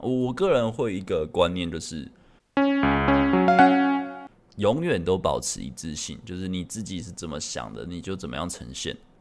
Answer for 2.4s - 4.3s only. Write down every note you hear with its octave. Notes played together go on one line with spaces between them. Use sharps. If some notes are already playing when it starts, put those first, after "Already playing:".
C#4
C#2
C#4
F#3
F5
C#4 F#5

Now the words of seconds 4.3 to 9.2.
永远都保持一致性，就是你自己是怎么想的，你就怎么样呈现。